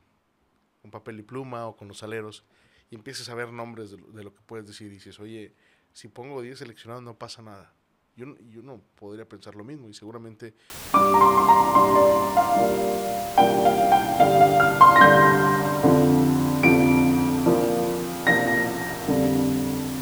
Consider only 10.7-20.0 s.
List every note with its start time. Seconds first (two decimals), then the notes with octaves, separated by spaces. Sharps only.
10.94 G2 G3 D6
11.14 A#5
11.21 C6
11.37 C6
11.48 A#5
11.75 G2 G3 C6
11.95 D5
12.37 F5
12.56 A#2 G3
13.38 A#2 G3 G5
13.65 F5
13.92 G5
14.19 G2 D3 G3 F5
14.41 F5
14.60 F6
14.81 C6
14.96 A#6
15.01 G2 D3 G3 G6
15.83 F2 D3 F3
16.63 F2 D3 F3 D7
17.46 A#2 F3
18.27 A#2 F3 A#6
19.08 F2 D3 G3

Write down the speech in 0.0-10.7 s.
con papel y pluma o con los aleros, y empiezas a ver nombres de, de lo que puedes decir, y dices, oye, si pongo 10 seleccionados no pasa nada. Yo, yo no podría pensar lo mismo y seguramente